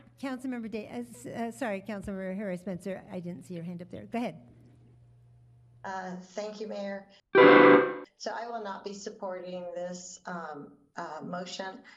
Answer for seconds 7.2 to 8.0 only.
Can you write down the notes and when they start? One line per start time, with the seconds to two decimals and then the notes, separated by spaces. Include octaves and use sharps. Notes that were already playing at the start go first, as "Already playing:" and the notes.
7.35 G4
7.38 B4
7.40 F#4
7.43 D4
7.46 C5